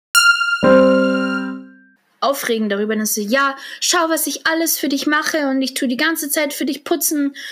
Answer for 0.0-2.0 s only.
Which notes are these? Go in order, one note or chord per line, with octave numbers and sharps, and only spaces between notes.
F6
G3 C4